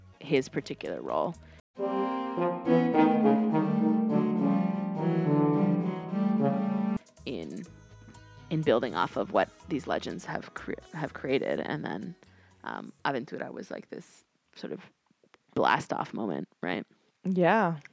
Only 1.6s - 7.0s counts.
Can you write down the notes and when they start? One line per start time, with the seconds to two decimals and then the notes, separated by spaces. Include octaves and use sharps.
1.79 G3 A#3 C4
2.37 F3
2.65 E3 B3 C#4
2.94 D#3 A3 B3
3.23 C#3 G#3 A#3
3.52 D#3 G3 A3
3.81 D#3
4.09 D3 F#3 G#3
4.38 C#3 F3 G3
4.96 D#3 E3 F#3
5.25 D3
5.53 F3 G3
5.82 F#3 G#3
6.11 G3 A3
6.40 C#3 G3 A3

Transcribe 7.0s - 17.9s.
in in building off of what these legends have cre- have created, and then um, Aventura was like this sort of blast off moment, right? Yeah.